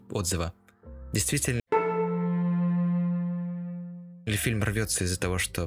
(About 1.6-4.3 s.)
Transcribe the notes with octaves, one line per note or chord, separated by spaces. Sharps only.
F3 A4